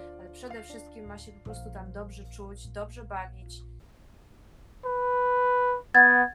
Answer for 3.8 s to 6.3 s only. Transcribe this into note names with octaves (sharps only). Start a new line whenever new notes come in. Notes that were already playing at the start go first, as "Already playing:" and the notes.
B4
B3 F#5 G#6 A6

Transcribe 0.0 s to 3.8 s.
ale przede wszystkim ma się po prostu tam dobrze czuć, dobrze bawić,